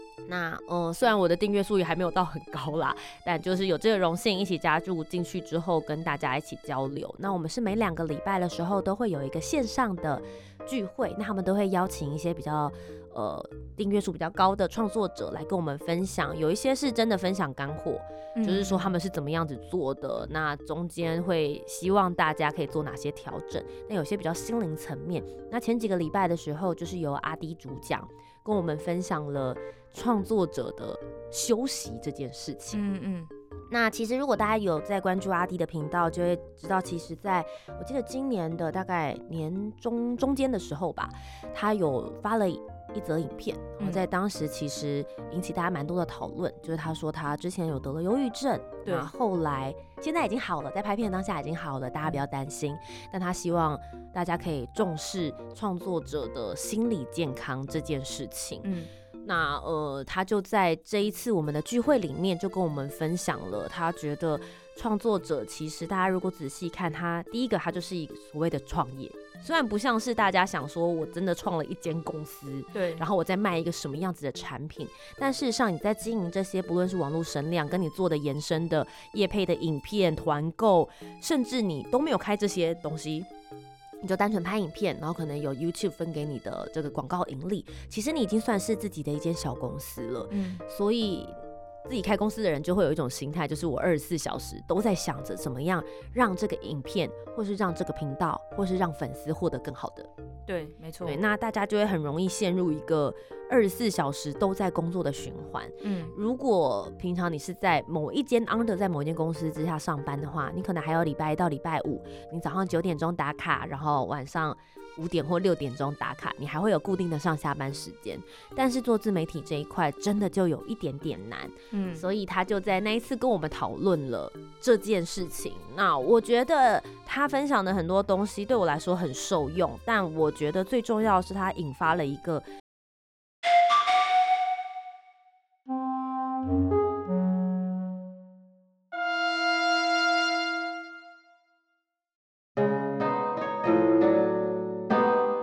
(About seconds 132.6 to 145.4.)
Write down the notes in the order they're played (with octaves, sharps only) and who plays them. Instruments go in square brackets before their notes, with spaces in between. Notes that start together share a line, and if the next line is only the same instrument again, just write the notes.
[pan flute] F5
D6
F#5
[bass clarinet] C4
F#2
G#4
F#3
[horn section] E4 F5
[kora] C#3 G#3
B3 D#4 C5
D#4 C#5
A2 F3 D#5
F#3 D4 F#4
B3 D#4 G4 C5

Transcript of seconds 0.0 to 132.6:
那嗯，虽然我的订阅数也还没有到很高啦，但就是有这个荣幸一起加入进去之后，跟大家一起交流。那我们是每两个礼拜的时候都会有一个线上的聚会，那他们都会邀请一些比较呃订阅数比较高的创作者来跟我们分享，有一些是真的分享干货，就是说他们是怎么样子做的，那中间会希望大家可以做哪些调整。那有些比较心灵层面，那前几个礼拜的时候，就是由阿迪主讲。跟我们分享了创作者的休息这件事情。嗯嗯，那其实如果大家有在关注阿迪的频道，就会知道，其实在我记得今年的大概年中中间的时候吧，他有发了。一则影片，然后在当时其实引起大家蛮多的讨论，就是他说他之前有得了忧郁症，对，后来现在已经好了，在拍片当下已经好了，大家不要担心。但他希望大家可以重视创作者的心理健康这件事情。嗯，那呃，他就在这一次我们的聚会里面就跟我们分享了，他觉得创作者其实大家如果仔细看，他第一个他就是一个所谓的创业。虽然不像是大家想说，我真的创了一间公司，对，然后我在卖一个什么样子的产品，但事实上你在经营这些，不论是网络声量，跟你做的延伸的业配的影片、团购，甚至你都没有开这些东西，你就单纯拍影片，然后可能有 YouTube 分给你的这个广告盈利，其实你已经算是自己的一间小公司了，嗯，所以。自己开公司的人就会有一种心态，就是我二十四小时都在想着怎么样让这个影片，或是让这个频道，或是让粉丝获得更好的。对，没错。对，那大家就会很容易陷入一个二十四小时都在工作的循环。嗯，如果平常你是在某一间 under 在某一间公司之下上班的话，你可能还有礼拜一到礼拜五，你早上九点钟打卡，然后晚上。五点或六点钟打卡，你还会有固定的上下班时间。但是做自媒体这一块，真的就有一点点难。嗯，所以他就在那一次跟我们讨论了这件事情。那我觉得他分享的很多东西对我来说很受用，但我觉得最重要的是他引发了一个